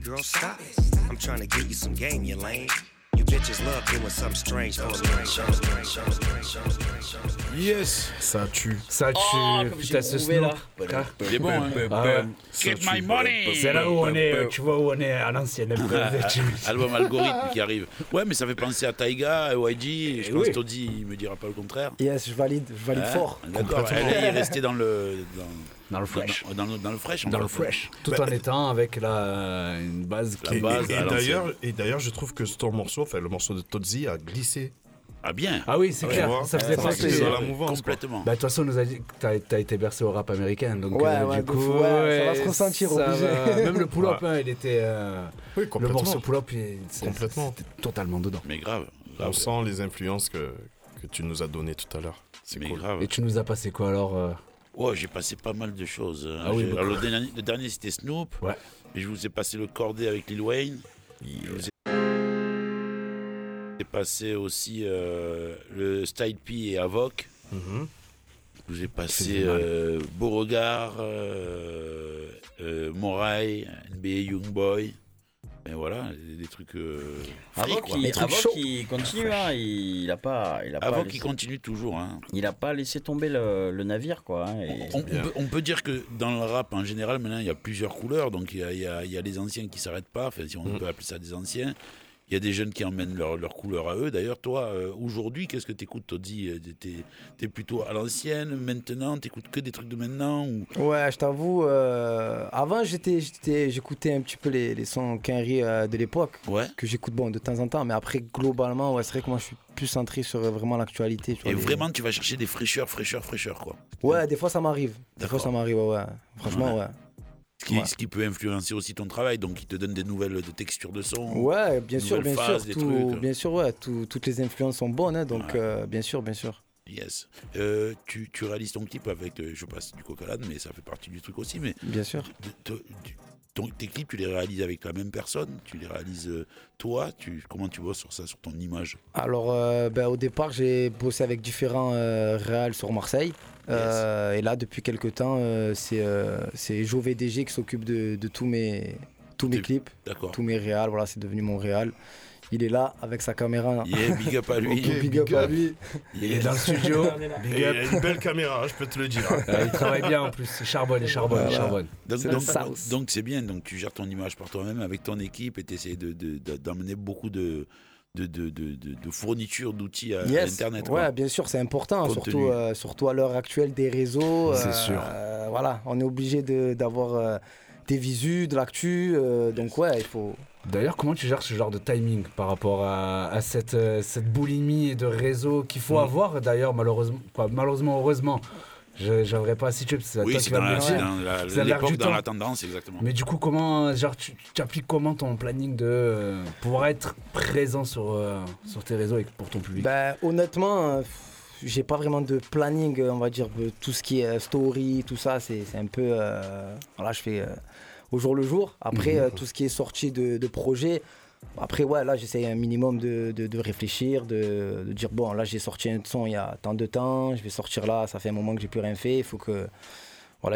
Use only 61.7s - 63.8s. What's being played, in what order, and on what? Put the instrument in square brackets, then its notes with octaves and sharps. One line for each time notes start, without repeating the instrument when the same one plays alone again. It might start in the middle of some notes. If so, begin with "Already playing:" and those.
[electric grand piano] C3 G#3 F4 C5 G#6